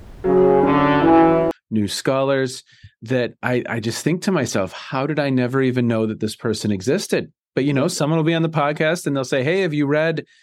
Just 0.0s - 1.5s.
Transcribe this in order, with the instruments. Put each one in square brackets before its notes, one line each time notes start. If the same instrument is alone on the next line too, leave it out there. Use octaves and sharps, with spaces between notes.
[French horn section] C#3 [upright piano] F#3
[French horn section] D3 [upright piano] C#4
[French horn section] E3 [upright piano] E4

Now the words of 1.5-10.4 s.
new scholars. That I, I just think to myself, how did I never even know that this person existed? But you know, mm-hmm. someone will be on the podcast and they'll say, "Hey, have you read